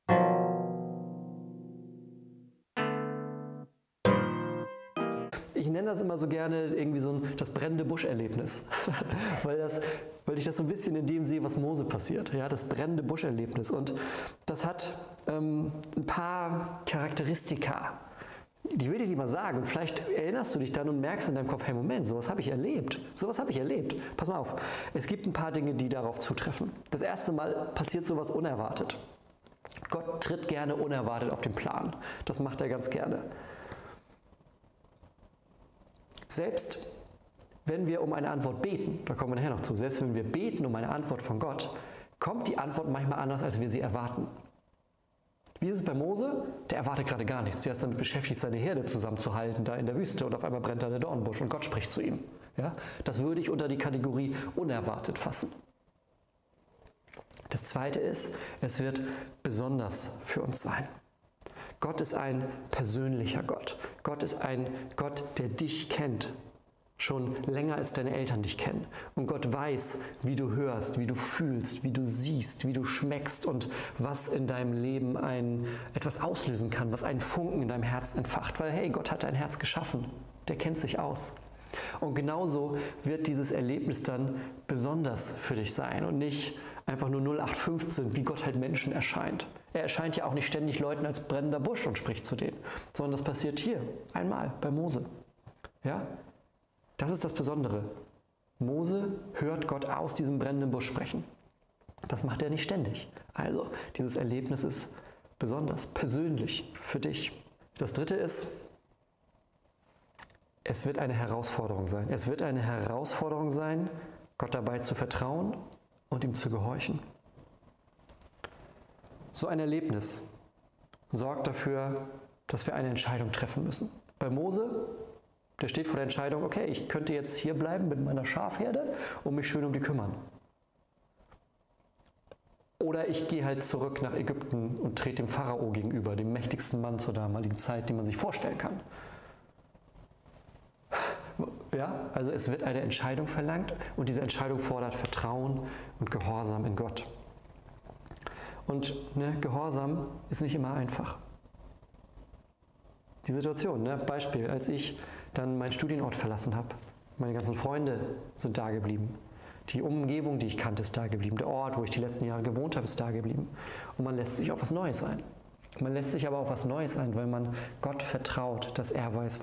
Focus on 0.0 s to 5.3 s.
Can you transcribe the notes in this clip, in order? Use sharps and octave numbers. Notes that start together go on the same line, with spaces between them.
B2 D#3 F3 F#3
D3 A3 B3
G2 A#2 D#3 F3 C5 B5
E3 G3 A#3 D#5